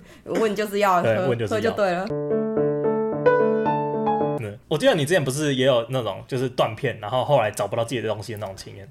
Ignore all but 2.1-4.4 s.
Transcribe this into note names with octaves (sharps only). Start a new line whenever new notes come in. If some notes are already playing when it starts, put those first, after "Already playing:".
Already playing: D3
A3
D3
A3 A4
D3
B4
A3
D3 A5
A3
G#5
D3